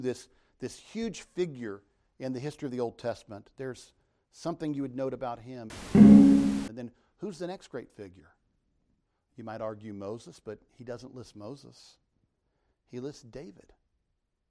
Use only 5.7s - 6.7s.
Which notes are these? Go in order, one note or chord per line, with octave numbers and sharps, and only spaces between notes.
G3 G#3 A#3 C#4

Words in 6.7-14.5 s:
And then who's the next great figure? You might argue Moses, but he doesn't list Moses. He lists David.